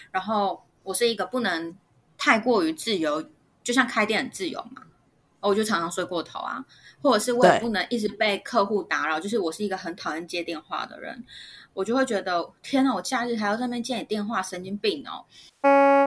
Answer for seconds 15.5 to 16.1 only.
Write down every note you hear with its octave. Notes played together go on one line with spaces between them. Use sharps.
C#4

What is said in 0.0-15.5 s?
然后我是一个不能太过于自由，就像开店很自由嘛，哦我就常常睡过头啊，或者是我也不能一直被客户打扰，就是我是一个很讨厌接电话的人，我就会觉得天哪，我假日还要在那边接你电话，神经病哦！